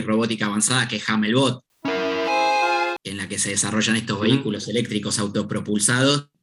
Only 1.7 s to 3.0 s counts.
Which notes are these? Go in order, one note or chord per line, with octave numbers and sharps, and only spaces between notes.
C#4 E4 A#4
G#4 C5 G#5
F4